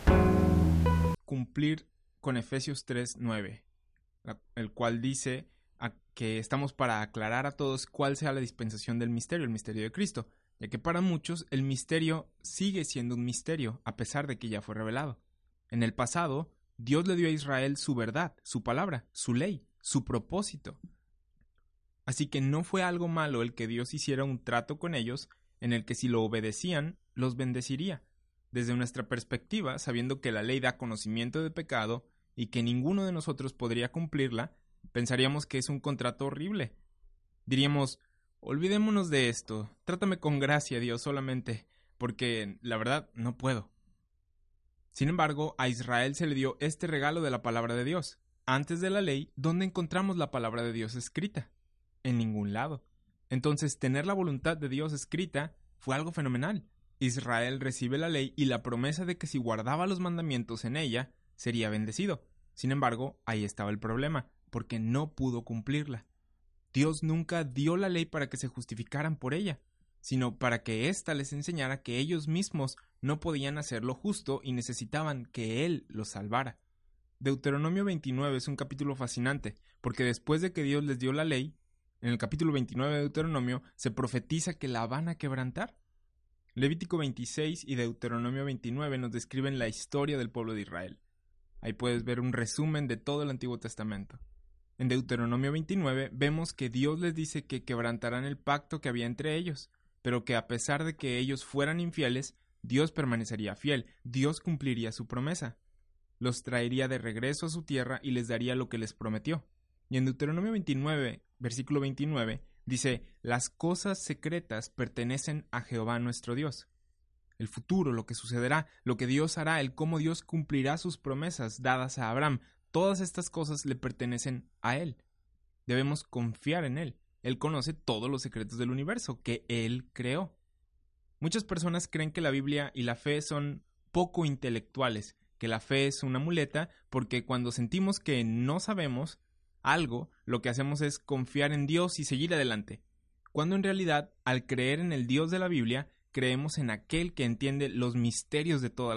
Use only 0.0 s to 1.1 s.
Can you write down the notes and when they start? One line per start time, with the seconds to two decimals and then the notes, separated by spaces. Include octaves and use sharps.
0.07 E2 G#2 F#3
0.86 B4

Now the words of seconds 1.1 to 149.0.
cumplir con Efesios 3.9, el cual dice que estamos para aclarar a todos cuál sea la dispensación del misterio, el misterio de Cristo, ya que para muchos el misterio sigue siendo un misterio, a pesar de que ya fue revelado. En el pasado, Dios le dio a Israel su verdad, su palabra, su ley, su propósito. Así que no fue algo malo el que Dios hiciera un trato con ellos en el que si lo obedecían, los bendeciría, desde nuestra perspectiva, sabiendo que la ley da conocimiento de pecado y que ninguno de nosotros podría cumplirla, pensaríamos que es un contrato horrible. Diríamos, olvidémonos de esto, trátame con gracia, Dios, solamente, porque la verdad no puedo. Sin embargo, a Israel se le dio este regalo de la palabra de Dios. Antes de la ley, ¿dónde encontramos la palabra de Dios escrita? En ningún lado. Entonces, tener la voluntad de Dios escrita fue algo fenomenal. Israel recibe la ley y la promesa de que si guardaba los mandamientos en ella, sería bendecido. Sin embargo, ahí estaba el problema, porque no pudo cumplirla. Dios nunca dio la ley para que se justificaran por ella, sino para que ésta les enseñara que ellos mismos no podían hacer lo justo y necesitaban que Él los salvara. Deuteronomio 29 es un capítulo fascinante, porque después de que Dios les dio la ley, en el capítulo 29 de Deuteronomio se profetiza que la van a quebrantar. Levítico 26 y Deuteronomio 29 nos describen la historia del pueblo de Israel. Ahí puedes ver un resumen de todo el Antiguo Testamento. En Deuteronomio 29 vemos que Dios les dice que quebrantarán el pacto que había entre ellos, pero que a pesar de que ellos fueran infieles, Dios permanecería fiel, Dios cumpliría su promesa. Los traería de regreso a su tierra y les daría lo que les prometió. Y en Deuteronomio 29, versículo 29, Dice, las cosas secretas pertenecen a Jehová nuestro Dios. El futuro, lo que sucederá, lo que Dios hará, el cómo Dios cumplirá sus promesas dadas a Abraham, todas estas cosas le pertenecen a Él. Debemos confiar en Él. Él conoce todos los secretos del universo que Él creó. Muchas personas creen que la Biblia y la fe son poco intelectuales, que la fe es una muleta, porque cuando sentimos que no sabemos, algo, lo que hacemos es confiar en Dios y seguir adelante, cuando en realidad, al creer en el Dios de la Biblia, creemos en aquel que entiende los misterios de todas